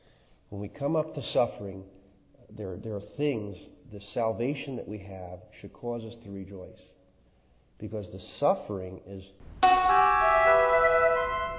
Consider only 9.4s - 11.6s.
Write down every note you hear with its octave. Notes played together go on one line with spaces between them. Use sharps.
F#4
G4 G#5 E6
E5
B4 E6
C6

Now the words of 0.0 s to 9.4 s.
When we come up to suffering, there, there are things, the salvation that we have should cause us to rejoice. Because the suffering is